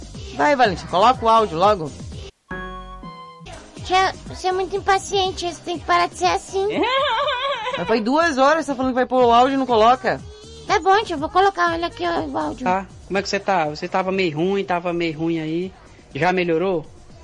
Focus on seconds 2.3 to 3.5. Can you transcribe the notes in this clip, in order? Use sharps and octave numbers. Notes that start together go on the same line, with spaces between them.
F#1 F#3 C#6 G#6
E3 C6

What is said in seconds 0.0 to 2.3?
Vai, Valentina, coloca o áudio logo.